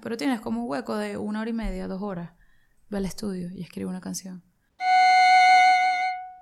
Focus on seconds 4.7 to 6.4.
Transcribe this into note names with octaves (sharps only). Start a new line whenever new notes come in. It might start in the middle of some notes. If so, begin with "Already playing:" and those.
F#5 C7